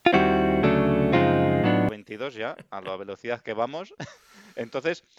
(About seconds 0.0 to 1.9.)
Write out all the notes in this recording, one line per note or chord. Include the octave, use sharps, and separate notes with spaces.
F4
D#2 D#3 G3 C4 E4 F#4
D2 C#3 F#3 A3 D4
F#2 C#3 F3 G#3 C4 D#4 F4
A2 F#3 B3 D4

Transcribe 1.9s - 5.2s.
XXII ya, a la velocidad que vamos. Entonces,